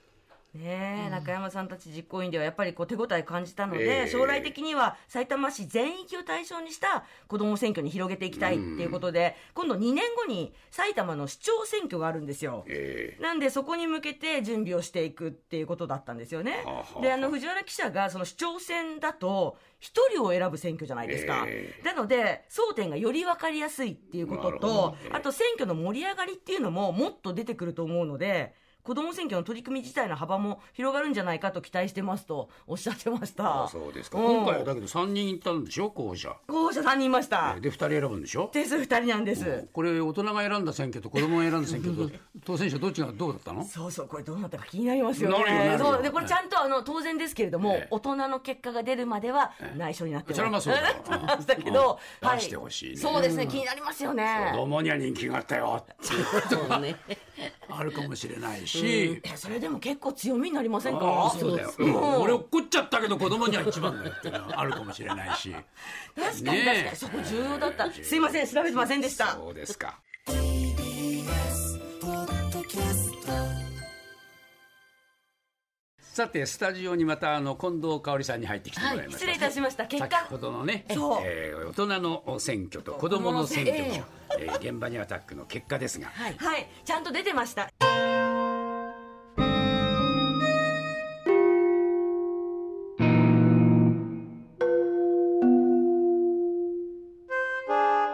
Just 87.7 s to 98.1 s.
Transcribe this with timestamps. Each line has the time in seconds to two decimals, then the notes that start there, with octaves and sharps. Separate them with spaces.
87.81 A#3 C5
89.38 G#1 G2 D3 C4 D#6
89.99 D#3 C#4
90.40 D#5
91.26 F4 G4
93.00 A#2 E3 D#4
94.61 F4 B4
95.42 B3
97.30 C5
97.69 D4 G#4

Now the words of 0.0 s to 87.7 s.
ねえ、中山さんたち実行委員ではやっぱりこう手応え感じたので、ええ。将来的には埼玉市全域を対象にした子ども選挙に広げていきたいっていうことで、今度2年後に埼玉の市長選挙があるんですよ。えなんで、そこに向けて準備をしていくっていうことだったんですよね。はあは。あで、あの、藤原記者が、その市長選だと、一人を選ぶ選挙じゃないですか。ええ。なので、争点がより分かりやすいっていうこととあと選挙の盛り上がりっていうのももっと出てくると思うので、子供選挙の取り組み自体の幅も広がるんじゃないかと期待してますとおっしゃってました。あそうですか。ん。今回はだけど3人行ったんでしょ？候補者。候補者3人いました。で、2人選ぶんでしょ？定数2人なんです。これ、大人が選んだ選挙と子供が選んだ選挙と、当選者どっちがどうだったの？そうそう、これどうなったか気になりますよね。で、これちゃんとあの、当然ですけれどもええ、大人の結果が出るまでは内緒になってそれはまあそうだ。よ なってましたけど、うん。出してほしいね。そうですね、気になりますよね。子供には人気があったよって。いうね。あるかもしれないし、え、それでも結構強みになりませんあか？あそうだよ。うん俺怒っちゃったけど子供には一番だよっていうのはあるかもしれないし。確かに確かに、そこ重要だった。すいません、調べてませんでした。そうですか。さて、スタジオにまたあの近藤香織さんに入ってきてもらいました。失礼いたしました。結先果。ほどのね、えー大人の選挙と子供の選挙の、ええー現場にアタックの結果ですが、はい。はい。ちゃんと出てました。